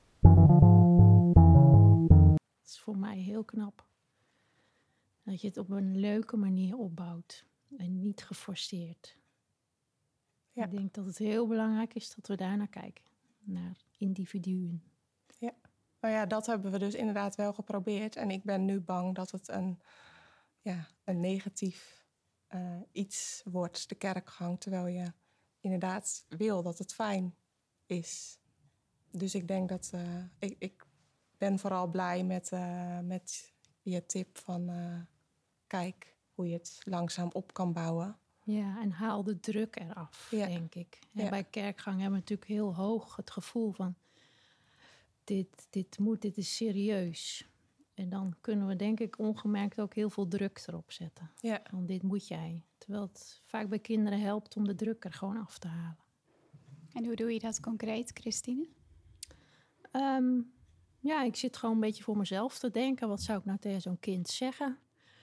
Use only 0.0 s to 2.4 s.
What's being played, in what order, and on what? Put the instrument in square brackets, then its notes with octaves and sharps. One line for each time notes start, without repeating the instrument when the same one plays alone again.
[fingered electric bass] F#2 E3
E3
D3
F3
G#2 F3
G#2
F2 E3
C#3
G#2
F2 D#3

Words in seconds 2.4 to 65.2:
is voor mij heel knap. Dat je het op een leuke manier opbouwt en niet geforceerd. Ja. Ik denk dat het heel belangrijk is dat we daar naar kijken, naar individuen. Nou ja, dat hebben we dus inderdaad wel geprobeerd. En ik ben nu bang dat het een, ja, een negatief eh, iets wordt, de kerkgang. Terwijl je inderdaad wil dat het fijn is. Dus ik denk dat eh, ik, ik ben vooral blij met, eh, met je tip van kijk hoe je het langzaam op kan bouwen. Ja, en haal de druk eraf, Ja. denk ik. En Ja. bij kerkgang hebben we natuurlijk heel hoog het gevoel van... Dit, dit moet, dit is serieus. En dan kunnen we denk ik ongemerkt ook heel veel druk erop zetten. Ja, Van dit moet jij. Terwijl het vaak bij kinderen helpt om de druk er gewoon af te halen. En hoe doe je dat concreet, Christine? Ehm, ja, ik zit gewoon een beetje voor mezelf te denken. Wat zou ik nou tegen zo'n kind zeggen?